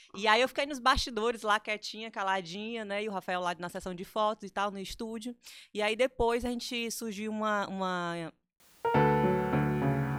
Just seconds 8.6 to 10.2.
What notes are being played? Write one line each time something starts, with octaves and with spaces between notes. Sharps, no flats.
A#4
D2 A4 B4
F#3
D2
C#3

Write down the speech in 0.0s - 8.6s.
E aí eu fiquei nos bastidores lá, quietinha, caladinha, né? E o Rafael lá na sessão de fotos e tal, no estúdio. E aí depois a gente surgiu uma, uma